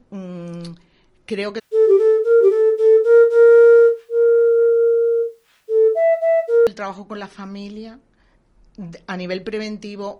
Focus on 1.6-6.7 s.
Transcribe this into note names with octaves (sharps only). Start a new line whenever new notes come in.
A4
G4
A4
A#4
G4
A4
A4
A#4
A#4
A#4
A4
E5
E5
A#4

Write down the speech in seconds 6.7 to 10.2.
el trabajo con la familia, a nivel preventivo